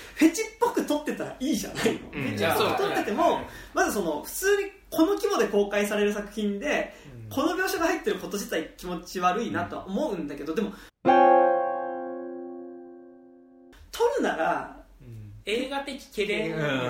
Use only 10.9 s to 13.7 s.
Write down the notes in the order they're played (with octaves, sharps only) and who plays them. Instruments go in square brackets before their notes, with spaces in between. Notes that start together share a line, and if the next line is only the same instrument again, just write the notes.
[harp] C4 F4 C5 C#5 G5 G#5